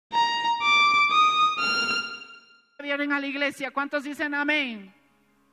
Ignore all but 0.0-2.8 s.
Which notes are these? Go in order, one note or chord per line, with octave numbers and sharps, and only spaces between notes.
A#5
D6
D#6
F6